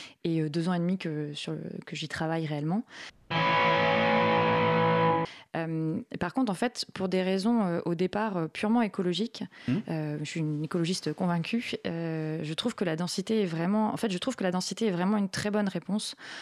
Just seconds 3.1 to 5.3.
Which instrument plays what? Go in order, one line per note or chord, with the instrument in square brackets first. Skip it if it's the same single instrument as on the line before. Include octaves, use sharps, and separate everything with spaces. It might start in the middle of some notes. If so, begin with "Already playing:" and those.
[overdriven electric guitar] E3 C#4